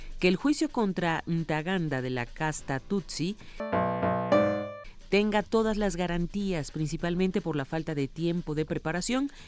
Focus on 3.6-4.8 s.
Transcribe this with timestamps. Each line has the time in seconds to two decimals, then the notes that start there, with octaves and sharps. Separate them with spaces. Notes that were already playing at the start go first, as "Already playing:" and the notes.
Already playing: A3 D5
3.72 B1
4.02 B1
4.32 G#2 D5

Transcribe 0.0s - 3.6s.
que el juicio contra Ntaganda de la casta Tutsi